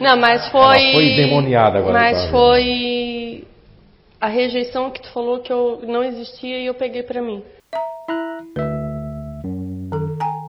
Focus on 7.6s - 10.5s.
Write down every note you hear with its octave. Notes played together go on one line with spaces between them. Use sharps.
E5 A#5
E4 E5 A#5 F#6
D2 B4 E5
F#2
D#3 A4
G5 G#5 A#5